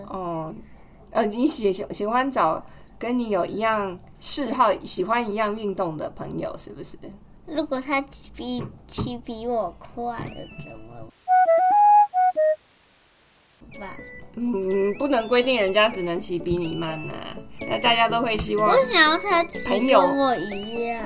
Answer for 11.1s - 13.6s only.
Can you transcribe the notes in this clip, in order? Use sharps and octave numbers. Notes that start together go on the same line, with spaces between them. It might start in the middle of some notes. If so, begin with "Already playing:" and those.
F#5
E5
F#5
G#5
F#5
D#5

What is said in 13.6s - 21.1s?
办？嗯，不能规定人家只能骑比你慢呐、那大家都会希望我想要他骑朋友跟我一样。